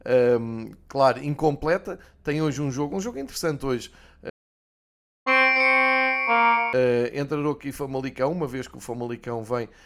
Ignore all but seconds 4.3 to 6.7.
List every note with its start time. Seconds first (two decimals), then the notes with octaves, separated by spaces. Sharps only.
5.27 C4 C#6 D7
5.56 C4 C7 C#7
6.28 A#3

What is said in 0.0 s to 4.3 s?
um, claro, incompleta, tem hoje um jogo, um jogo interessante hoje,